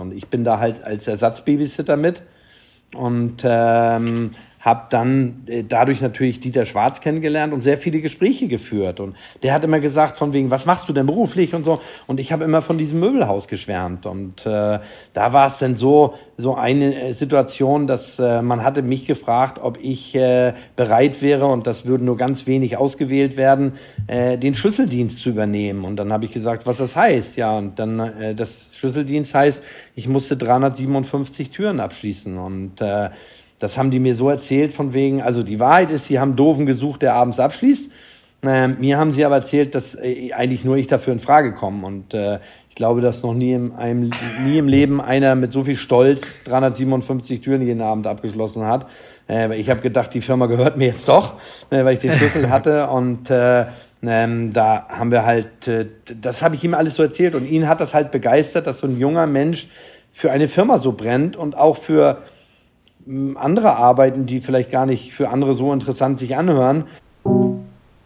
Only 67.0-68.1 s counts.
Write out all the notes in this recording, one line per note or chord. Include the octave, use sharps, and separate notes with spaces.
B2 G3